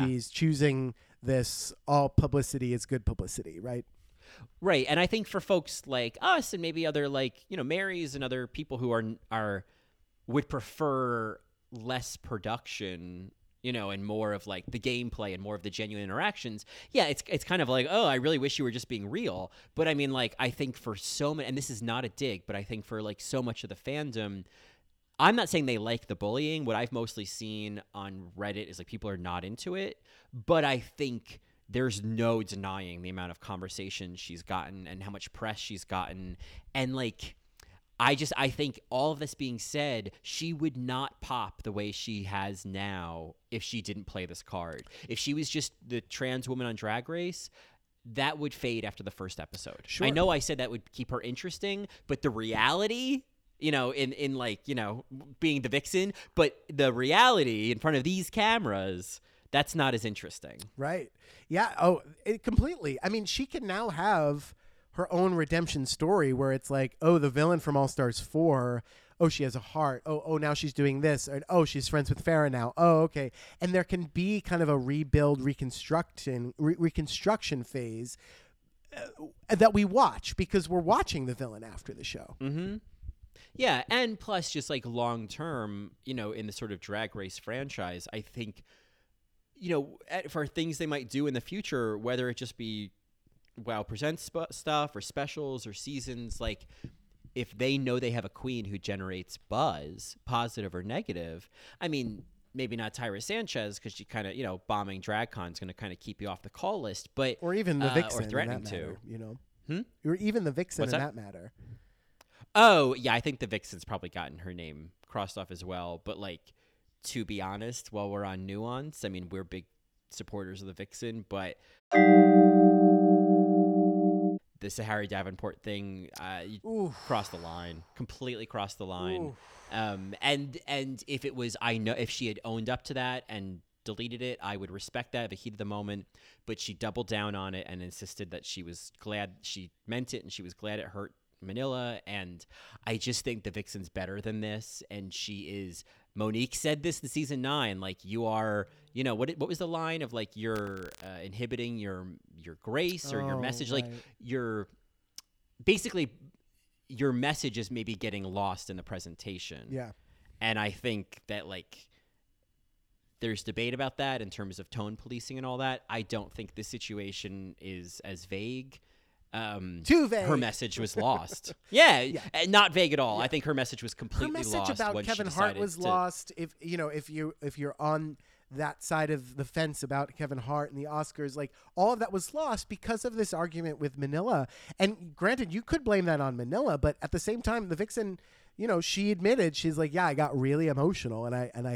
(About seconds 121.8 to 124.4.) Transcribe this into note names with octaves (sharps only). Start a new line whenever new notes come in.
F#3 G3 D#4 G4 D5 F5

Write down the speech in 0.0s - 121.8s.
she's choosing this all publicity is good publicity, right? Right. And I think for folks like us and maybe other like, you know, Marys and other people who are are would prefer less production, you know, and more of like the gameplay and more of the genuine interactions. Yeah, it's it's kind of like, "Oh, I really wish you were just being real." But I mean like I think for so many and this is not a dig, but I think for like so much of the fandom I'm not saying they like the bullying. What I've mostly seen on Reddit is like people are not into it, but I think there's no denying the amount of conversation she's gotten and how much press she's gotten and like I just I think all of this being said, she would not pop the way she has now if she didn't play this card. If she was just the trans woman on Drag Race, that would fade after the first episode. I know I said that would keep her interesting, but the reality, you know, in in like, you know, being the vixen, but the reality in front of these cameras, that's not as interesting. Right. Yeah. Oh, it completely. I mean, she can now have her own redemption story where it's like, oh, the villain from All Stars 4, oh, she has a heart. Oh, oh, now she's doing this. Or, oh, she's friends with Farrah now. Oh, okay. And there can be kind of a rebuild, reconstruction, re- reconstruction phase uh, that we watch because we're watching the villain after the show. Mm-hmm. Yeah, and plus, just like long term, you know, in the sort of drag race franchise, I think, you know, for things they might do in the future, whether it just be Wow Presents sp- stuff or specials or seasons, like if they know they have a queen who generates buzz, positive or negative, I mean, maybe not Tyra Sanchez because she kind of, you know, bombing DragCon is going to kind of keep you off the call list, but Or even the uh, vixen. or threatening to. matter, You know? Hmm? Or even the vixen What's in that? that matter. Oh, yeah, I think the Vixen's probably gotten her name crossed off as well. But like, to be honest, while we're on nuance, I mean, we're big supporters of the Vixen, but